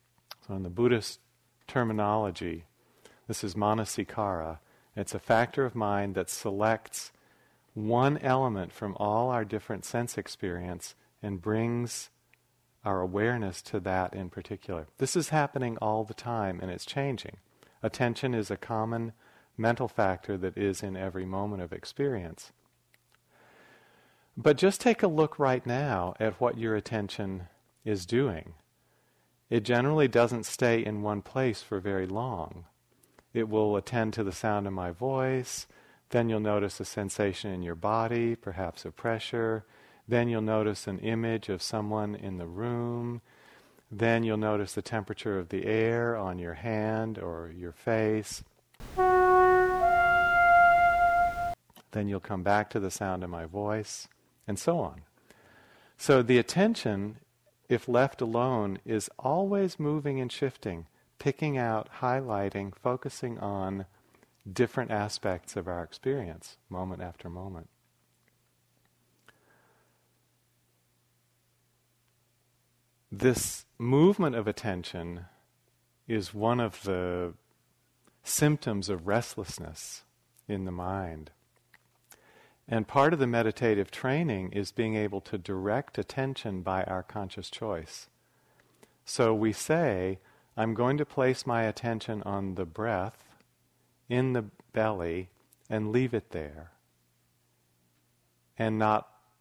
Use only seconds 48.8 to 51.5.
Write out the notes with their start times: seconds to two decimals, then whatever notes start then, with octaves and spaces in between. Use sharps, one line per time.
48.99 F#4
49.82 F5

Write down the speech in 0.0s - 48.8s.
So, in the Buddhist terminology, this is manasikara. It's a factor of mind that selects one element from all our different sense experience and brings our awareness to that in particular. This is happening all the time and it's changing. Attention is a common mental factor that is in every moment of experience. But just take a look right now at what your attention is doing. It generally doesn't stay in one place for very long. It will attend to the sound of my voice, then you'll notice a sensation in your body, perhaps a pressure, then you'll notice an image of someone in the room, then you'll notice the temperature of the air on your hand or your face.